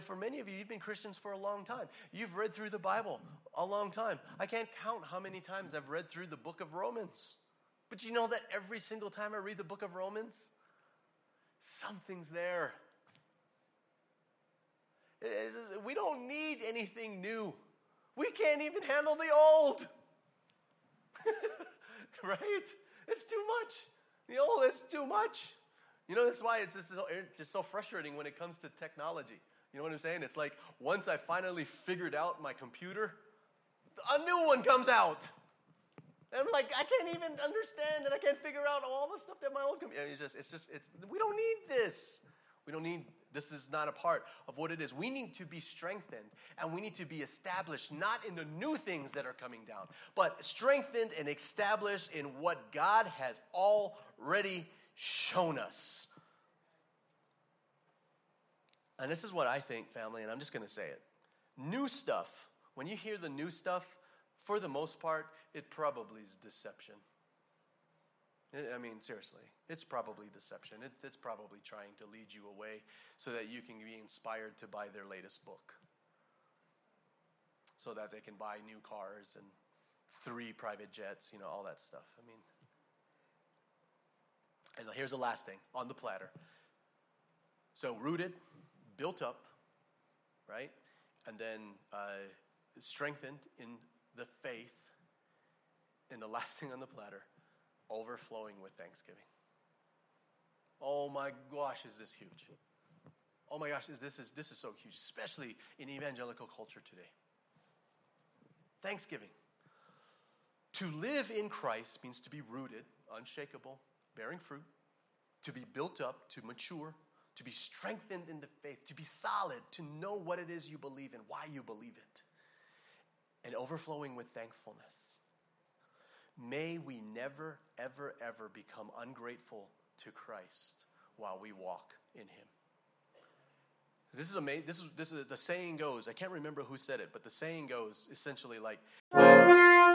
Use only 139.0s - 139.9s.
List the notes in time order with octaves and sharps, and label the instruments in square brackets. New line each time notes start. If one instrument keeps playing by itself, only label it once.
[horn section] C#3 F3 A#3 D#4 F4
F4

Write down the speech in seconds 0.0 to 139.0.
for many of you, you've been Christians for a long time. You've read through the Bible a long time. I can't count how many times I've read through the book of Romans. But you know that every single time I read the book of Romans, something's there. We don't need anything new. We can't even handle the old. right? It's too much. You know, it's too much. You know, that's why it's just so, just so frustrating when it comes to technology. You know what I'm saying? It's like once I finally figured out my computer, a new one comes out. And I'm like, I can't even understand and I can't figure out all the stuff that my old computer. It's just, it's just, it's. We don't need this. We don't need, this is not a part of what it is. We need to be strengthened and we need to be established, not in the new things that are coming down, but strengthened and established in what God has already shown us. And this is what I think, family, and I'm just going to say it. New stuff, when you hear the new stuff, for the most part, it probably is deception. I mean, seriously, it's probably deception. It, it's probably trying to lead you away so that you can be inspired to buy their latest book, so that they can buy new cars and three private jets, you know, all that stuff. I mean, and here's the last thing on the platter. So, rooted, built up, right? And then uh, strengthened in the faith. And the last thing on the platter, overflowing with thanksgiving. Oh my gosh, is this huge? Oh my gosh, is this is this is so huge, especially in evangelical culture today. Thanksgiving. To live in Christ means to be rooted, unshakable, bearing fruit, to be built up, to mature, to be strengthened in the faith, to be solid, to know what it is you believe and why you believe it, and overflowing with thankfulness. May we never, ever, ever become ungrateful to Christ while we walk in Him. This is amazing. This is, this is the saying goes. I can't remember who said it, but the saying goes essentially like